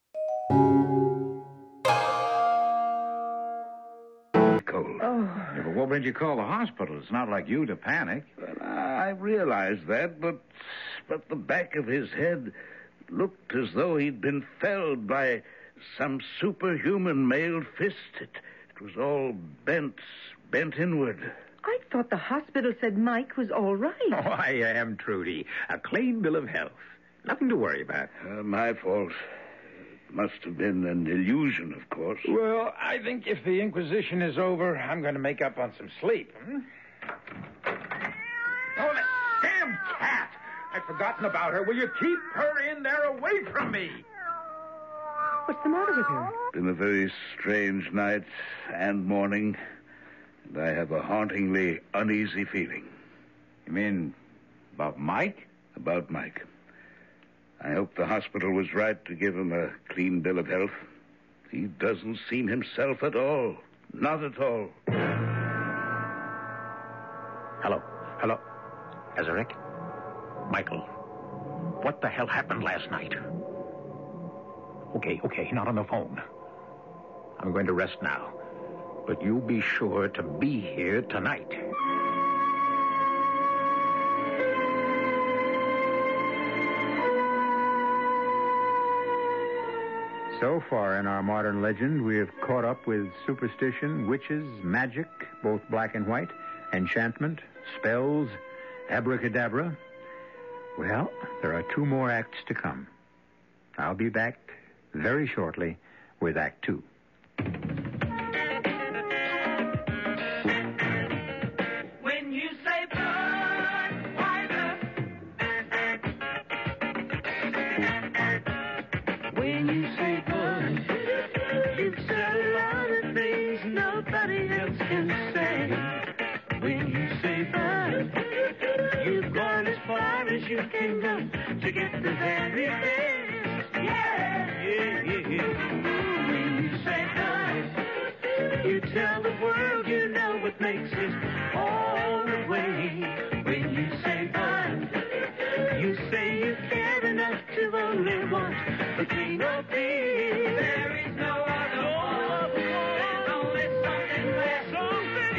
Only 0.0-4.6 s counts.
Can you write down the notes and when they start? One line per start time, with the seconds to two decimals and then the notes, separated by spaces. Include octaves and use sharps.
0.15 D#5
0.28 F#5
0.50 C#3 F#4 G4
1.85 A#3 D#4 C5 G#5
4.34 A2 E3 F#3 A3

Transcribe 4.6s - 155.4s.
cold. Oh. Yeah, but what made you call the hospital? It's not like you to panic. Well, I realized that, but but the back of his head looked as though he'd been felled by some superhuman mailed fist. It, it was all bent, bent inward. I thought the hospital said Mike was all right. Oh, I am, Trudy. A clean bill of health. Nothing to worry about. Uh, my fault. It must have been an illusion, of course. Well, I think if the Inquisition is over, I'm going to make up on some sleep. Hmm? Oh, that damn cat! I'd forgotten about her. Will you keep her in there away from me? What's the matter with her? Been a very strange night and morning, and I have a hauntingly uneasy feeling. You mean about Mike? About Mike. I hope the hospital was right to give him a clean bill of health. He doesn't seem himself at all. Not at all. Hello. Hello. Azarek? Michael. What the hell happened last night? Okay, okay, not on the phone. I'm going to rest now. But you be sure to be here tonight. So far in our modern legend, we have caught up with superstition, witches, magic, both black and white, enchantment, spells, abracadabra. Well, there are two more acts to come. I'll be back very shortly with Act Two. To get the very best. Yeah, yeah, yeah, yeah. When you say Bud, you tell the world you know what makes it all the way.